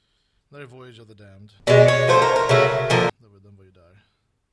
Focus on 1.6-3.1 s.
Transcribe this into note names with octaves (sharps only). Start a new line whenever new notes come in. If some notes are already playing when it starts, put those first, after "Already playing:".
B2 G#3 D5
C#5
D3 F3 A3 C5
A#4
A#4
C#3 F#3 A3
D3 F3 A#3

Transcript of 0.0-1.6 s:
När är Voyage of the Damned.